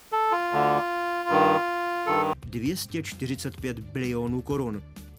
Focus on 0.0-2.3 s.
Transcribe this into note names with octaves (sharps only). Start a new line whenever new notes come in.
A4
F4
D2 D3
G2 D#3
G2 D#3 A4